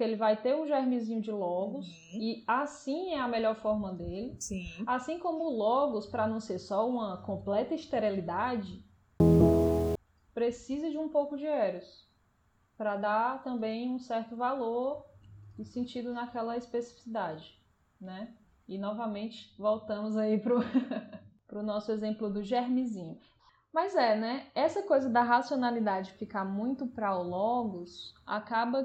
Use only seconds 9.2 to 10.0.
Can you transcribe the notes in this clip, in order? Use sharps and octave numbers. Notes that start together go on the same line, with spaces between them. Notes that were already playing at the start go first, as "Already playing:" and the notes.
Already playing: E2 G#3
E3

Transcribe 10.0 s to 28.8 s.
precisa de um pouco de Eros, para dar também um certo valor e sentido naquela especificidade, né? E novamente voltamos aí pro, pro nosso exemplo do germezinho. Mas é, né? Essa coisa da racionalidade ficar muito para o logos acaba